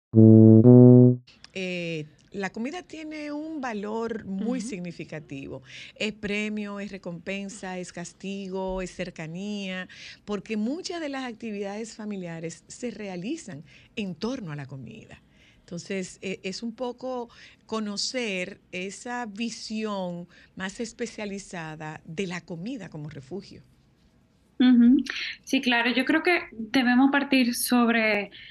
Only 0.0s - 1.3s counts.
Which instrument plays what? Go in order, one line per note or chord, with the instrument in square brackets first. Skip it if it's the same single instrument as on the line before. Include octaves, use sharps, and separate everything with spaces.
[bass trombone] A2
B2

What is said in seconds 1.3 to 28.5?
eh, la comida tiene un valor muy significativo. Es premio, es recompensa, es castigo, es cercanía, porque muchas de las actividades familiares se realizan en torno a la comida. Entonces, eh, es un poco conocer esa visión más especializada de la comida como refugio. Sí, claro, yo creo que debemos partir sobre